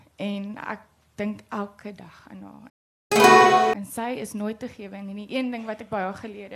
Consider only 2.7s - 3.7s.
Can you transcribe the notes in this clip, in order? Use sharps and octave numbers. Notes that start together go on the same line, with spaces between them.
A3 F#4 G#4 B4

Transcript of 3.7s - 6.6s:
En sy is nooit te gewe en die een ding wat ek by haar geleer